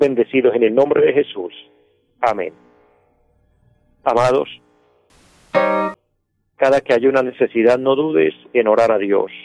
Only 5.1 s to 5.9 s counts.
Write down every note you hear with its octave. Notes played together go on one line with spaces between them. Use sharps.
G3 D#4 G4 C5 C#5